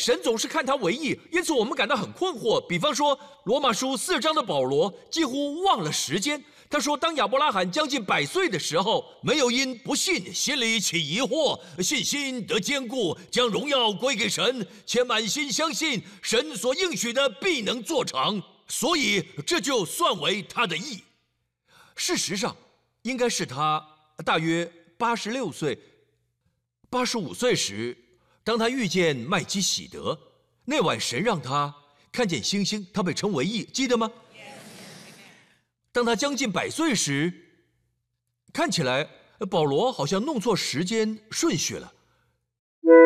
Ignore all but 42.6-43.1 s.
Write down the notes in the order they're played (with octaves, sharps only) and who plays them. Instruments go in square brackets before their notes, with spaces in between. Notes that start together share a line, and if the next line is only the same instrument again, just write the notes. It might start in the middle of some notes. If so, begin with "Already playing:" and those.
[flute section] E4 B4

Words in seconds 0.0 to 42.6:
神总是看他为意，因此我们感到很困惑。比方说，罗马书四章的保罗几乎忘了时间。他说，当亚伯拉罕将近百岁的时候，没有因不信心里起疑惑，信心得坚固，将荣耀归给神，且满心相信神所应许的必能做成，所以这就算为他的义。事实上，应该是他大约八十六岁、八十五岁时。当他遇见麦基喜德那晚，神让他看见星星，他被称为义，记得吗？当他将近百岁时，看起来保罗好像弄错时间顺序了。